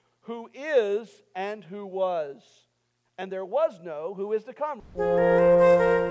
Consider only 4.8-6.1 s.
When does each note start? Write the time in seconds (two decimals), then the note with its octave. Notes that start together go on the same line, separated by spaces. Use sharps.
4.98 F3 G#4
5.18 A#4
5.39 C5
5.59 C5
5.78 A#4